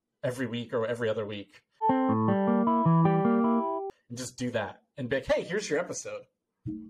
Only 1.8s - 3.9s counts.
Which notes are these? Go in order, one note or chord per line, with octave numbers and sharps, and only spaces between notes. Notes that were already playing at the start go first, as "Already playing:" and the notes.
Already playing: A4
C4
A2
G3
A#3
E4
E3
G3 G4
A#3
E4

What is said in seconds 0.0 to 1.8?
every week or every other week,